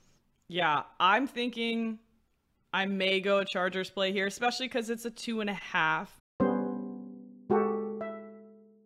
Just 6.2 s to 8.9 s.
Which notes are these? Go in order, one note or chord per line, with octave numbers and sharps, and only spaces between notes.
G3 B3 C#4 C5
G#3 F#4 G4 A4
E5